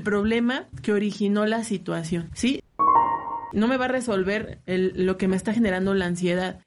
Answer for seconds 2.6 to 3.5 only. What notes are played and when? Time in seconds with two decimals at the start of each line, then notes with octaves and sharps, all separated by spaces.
2.79 C#6
2.87 C6
2.95 A#5